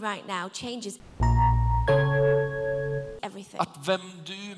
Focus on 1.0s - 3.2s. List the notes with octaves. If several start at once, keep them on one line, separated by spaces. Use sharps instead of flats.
A#1 A#2 A#5
C#3 A4 C#5 G#6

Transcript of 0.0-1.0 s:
right now changes